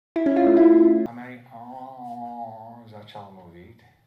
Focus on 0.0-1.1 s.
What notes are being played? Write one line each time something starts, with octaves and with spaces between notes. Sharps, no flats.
E4
C#4
F4
A3
E4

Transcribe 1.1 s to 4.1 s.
A Mary oh, začal mluvit,